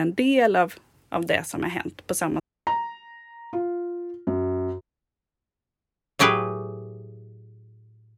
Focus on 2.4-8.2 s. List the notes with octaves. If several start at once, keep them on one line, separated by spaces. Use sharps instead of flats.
A#5
F4
F#2
A2 F#3 G4 G#4 B4